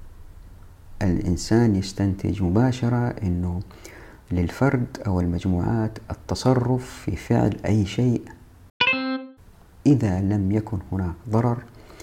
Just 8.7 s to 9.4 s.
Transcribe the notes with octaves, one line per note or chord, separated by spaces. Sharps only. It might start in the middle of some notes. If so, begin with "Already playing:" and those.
B4
C5
C4